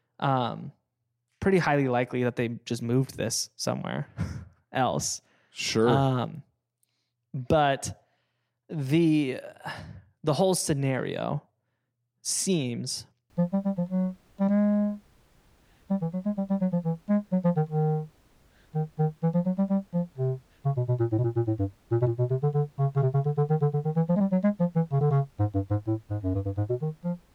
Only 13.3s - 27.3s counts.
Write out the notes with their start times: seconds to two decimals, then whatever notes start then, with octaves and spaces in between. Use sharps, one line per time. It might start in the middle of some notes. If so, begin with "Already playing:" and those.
13.38 F3
13.53 G3
13.65 G3
13.78 F3
13.89 F#3
14.40 G3
14.49 G#3
15.91 G3
16.02 E3
16.14 F#3
16.26 G#3
16.38 G3
16.50 G3
16.62 F#3
16.73 F3
16.85 E3
17.10 G#3
17.32 F#3
17.45 F3
17.57 D#3
17.69 D#3
18.75 D#3
18.99 D#3
19.23 E3
19.34 F3
19.46 F#3
19.58 G3
19.70 G3
19.94 F3
20.18 C3
20.66 C#3
20.77 B2
20.89 B2
21.00 A#2
21.12 A2
21.19 B2
21.24 A#2
21.36 A#2
21.48 A2
21.59 G2
21.92 A#2
22.02 B2
22.07 A#2
22.19 B2
22.31 C3
22.43 D3
22.55 D3
22.79 C#3
22.96 C#3
23.03 C3
23.14 C#3
23.26 D3
23.38 D3
23.50 D#3
23.62 D3
23.74 D3
23.85 D#3
23.96 E3
24.09 F3
24.16 G#3
24.21 G3
24.32 F#3
24.44 G#3
24.60 F3
24.76 E3
24.92 C#3
25.01 D3
25.11 C#3
25.40 G#2
25.55 G2
25.71 G#2
25.87 A2
26.10 G#2
26.23 F#2
26.35 G2
26.46 G2
26.58 G#2
26.70 B2
26.82 D#3
27.05 F3